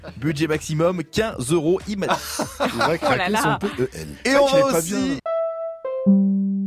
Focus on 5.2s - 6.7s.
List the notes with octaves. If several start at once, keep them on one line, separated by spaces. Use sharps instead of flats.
E5
C5
G3